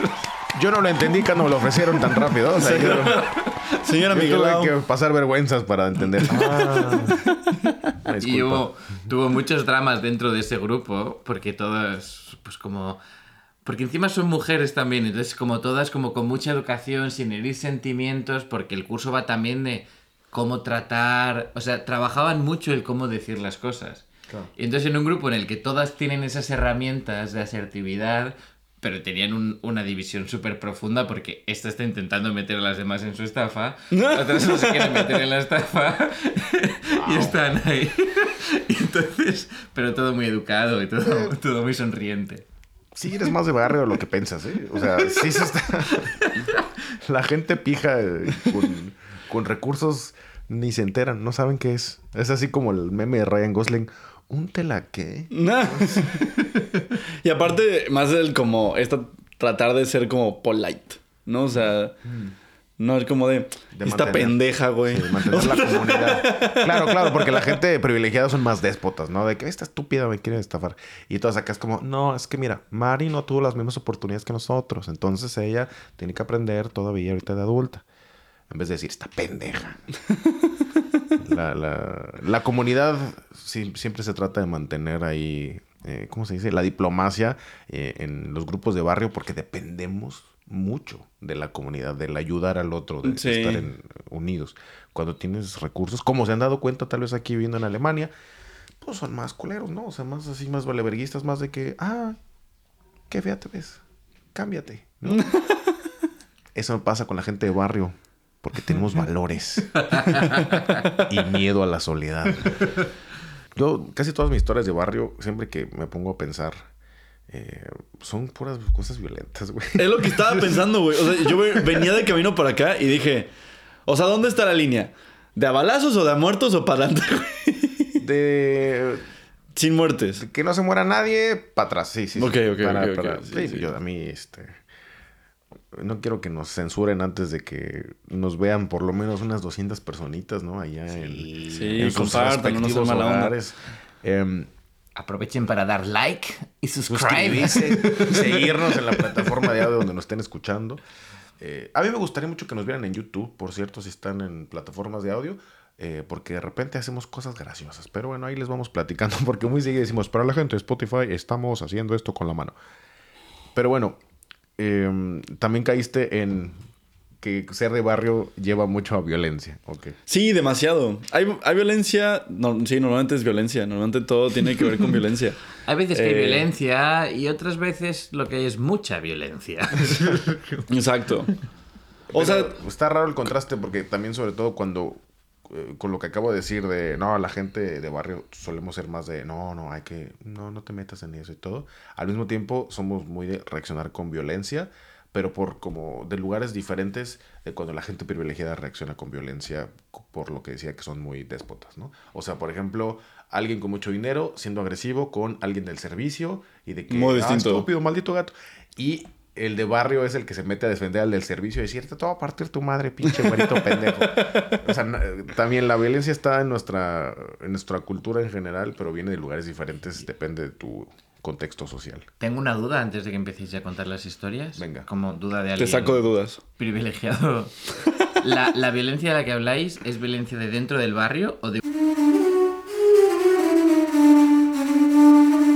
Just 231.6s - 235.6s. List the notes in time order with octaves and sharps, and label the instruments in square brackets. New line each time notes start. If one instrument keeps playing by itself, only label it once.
[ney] D4
D#4
D4
G4
F#4
G#4
G4
F4
F#4
D#4
E4
E4
D#4
D#4
D4
D4
C#4
D4
D4
D4
D#4
D4